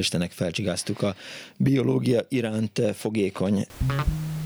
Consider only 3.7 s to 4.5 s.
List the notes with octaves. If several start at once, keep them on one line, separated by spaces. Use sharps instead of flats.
C3
C#3
D3
D#3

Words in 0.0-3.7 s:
Istennek felcsigáztuk a biológia iránt fogékony